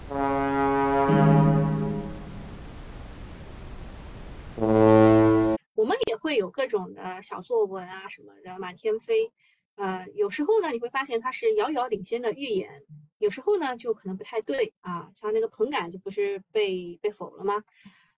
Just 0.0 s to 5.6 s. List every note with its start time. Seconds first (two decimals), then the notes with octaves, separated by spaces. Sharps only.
0.10 C#3
1.08 D#3 G3 G#3
4.58 A2